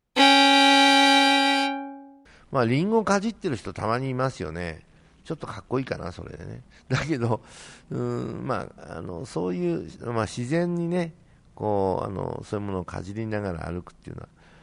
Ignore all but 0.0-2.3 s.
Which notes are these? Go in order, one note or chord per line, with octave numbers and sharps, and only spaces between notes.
C#4 G5